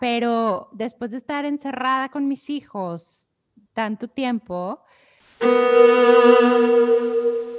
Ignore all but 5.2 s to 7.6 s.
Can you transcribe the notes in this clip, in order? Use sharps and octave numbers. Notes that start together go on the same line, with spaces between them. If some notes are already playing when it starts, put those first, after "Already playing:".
B3 A#4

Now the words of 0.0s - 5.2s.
pero después de estar encerrada con mis hijos tanto tiempo,